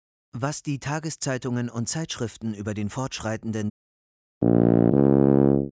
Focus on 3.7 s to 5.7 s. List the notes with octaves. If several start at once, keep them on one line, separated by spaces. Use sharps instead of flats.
A#1
C#2